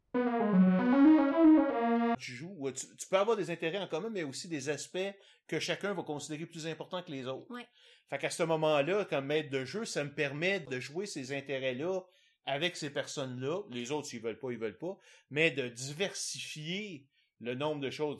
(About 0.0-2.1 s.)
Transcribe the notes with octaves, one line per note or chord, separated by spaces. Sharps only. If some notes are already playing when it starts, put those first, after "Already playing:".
B3
A#3
G#3
F#3
F#3
B3
C#4
D#4
C#4
E4
D#4
C#4
A#3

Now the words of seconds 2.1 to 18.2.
tu joues. ou Tu, tu peux avoir des intérêts en commun, mais aussi des aspects que chacun va considérer plus importants que les autres. Ouais. Fait qu'à ce moment-là, comme maître de jeu, ça me permet de jouer ces intérêts-là avec ces personnes-là. Les autres, s'ils veulent pas, ils veulent pas. Mais de diversifier le nombre de choses.